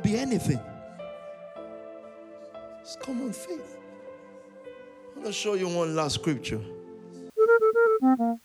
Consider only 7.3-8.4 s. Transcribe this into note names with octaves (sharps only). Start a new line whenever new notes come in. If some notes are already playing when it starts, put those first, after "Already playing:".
A4
A#4
A4
A#4
A4
C4
A#3